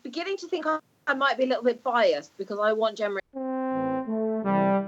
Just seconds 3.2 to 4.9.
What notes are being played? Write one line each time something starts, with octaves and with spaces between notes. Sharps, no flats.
C4
A1 A2 E3
A3
C2 C3 E3 G3